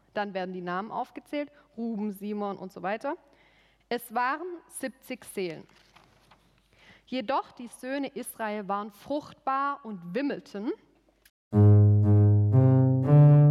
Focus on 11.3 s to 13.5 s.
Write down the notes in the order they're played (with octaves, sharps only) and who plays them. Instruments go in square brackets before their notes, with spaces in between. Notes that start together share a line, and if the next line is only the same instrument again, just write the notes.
[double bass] G#2
G#2
C3
D3